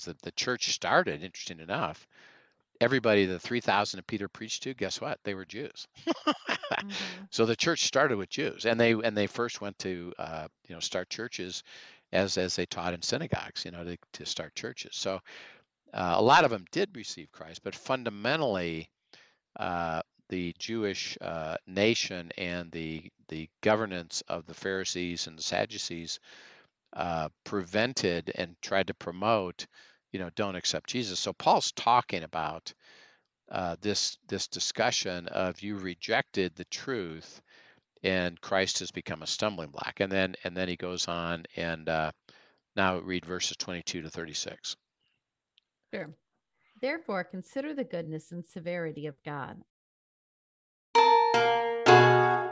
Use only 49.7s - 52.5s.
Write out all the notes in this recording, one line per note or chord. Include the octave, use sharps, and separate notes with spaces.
A#4 A5
A#3
B2 F#4 G#4 A4 F5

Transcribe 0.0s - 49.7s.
the, the church started interesting enough everybody the 3000 that peter preached to guess what they were jews Mhm. so the church started with jews and they and they first went to uh, you know start churches as as they taught in synagogues you know to, to start churches so uh, a lot of them did receive christ but fundamentally uh, the jewish uh, nation and the the governance of the pharisees and the sadducees uh, prevented and tried to promote you know don't accept jesus so paul's talking about uh, this this discussion of you rejected the truth and Christ has become a stumbling block. And then and then he goes on and uh, now read verses 22 to 36. Sure. Therefore, consider the goodness and severity of God.